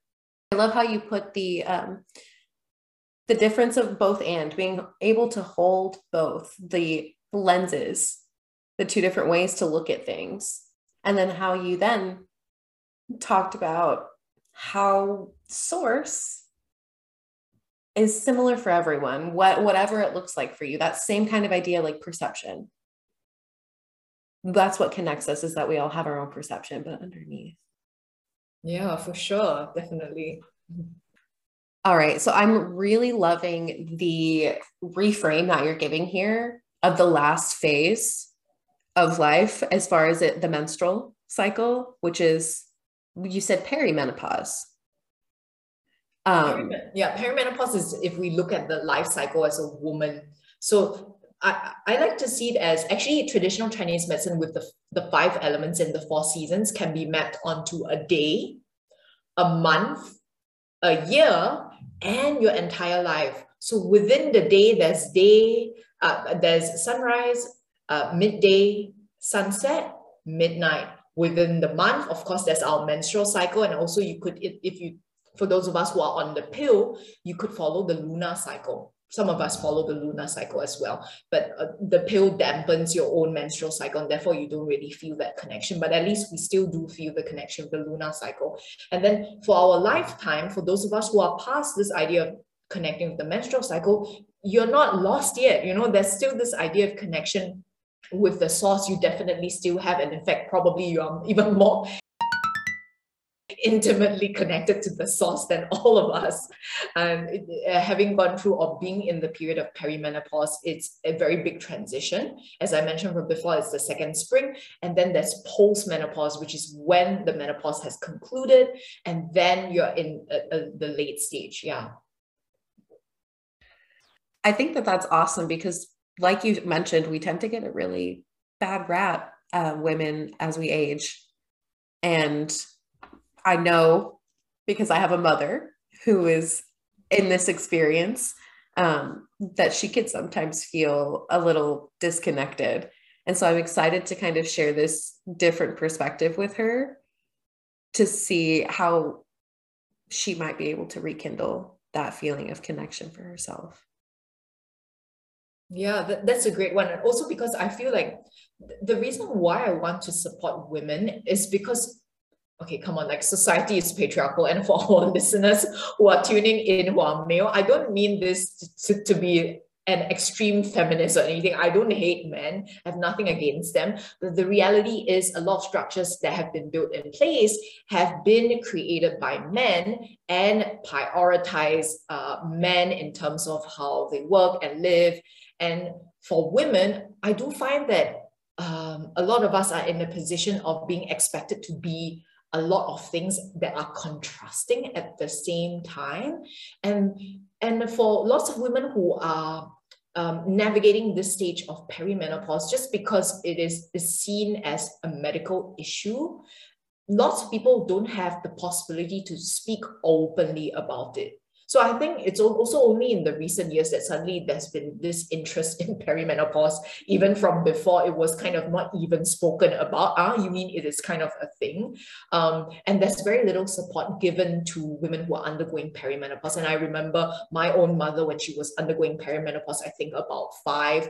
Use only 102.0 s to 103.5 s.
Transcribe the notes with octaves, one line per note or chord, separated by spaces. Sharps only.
A#5
F#6
E6
A6
B6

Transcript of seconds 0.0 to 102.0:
I love how you put the um, the difference of both and being able to hold both the lenses, the two different ways to look at things, and then how you then talked about how source is similar for everyone, what, whatever it looks like for you. That same kind of idea, like perception. That's what connects us is that we all have our own perception, but underneath. Yeah, for sure. Definitely. All right. So I'm really loving the reframe that you're giving here of the last phase of life as far as it, the menstrual cycle, which is, you said perimenopause. Um, yeah, perimenopause is if we look at the life cycle as a woman. So I, I like to see it as actually traditional Chinese medicine with the, the five elements and the four seasons can be mapped onto a day, a month, a year, and your entire life. So within the day, there's day, uh, there's sunrise, uh, midday, sunset, midnight. Within the month, of course, there's our menstrual cycle, and also you could, if, if you for those of us who are on the pill, you could follow the lunar cycle. Some of us follow the lunar cycle as well, but uh, the pill dampens your own menstrual cycle, and therefore you don't really feel that connection. But at least we still do feel the connection with the lunar cycle. And then for our lifetime, for those of us who are past this idea of connecting with the menstrual cycle, you're not lost yet. You know, there's still this idea of connection with the source you definitely still have and in fact probably you are even more